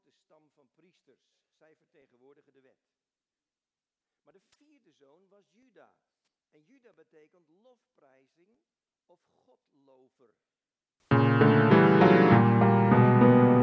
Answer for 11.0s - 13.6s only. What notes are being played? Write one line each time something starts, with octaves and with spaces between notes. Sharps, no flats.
A#2 C#3
D3 A3
E3 G3
F#3 F4
A#2 G3
G3 A#3
B2 G#3
A#3 B3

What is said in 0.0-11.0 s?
de stam van priesters. Zij vertegenwoordigen de wet. Maar de vierde zoon was Juda. En Juda betekent lofprijzing of godlover.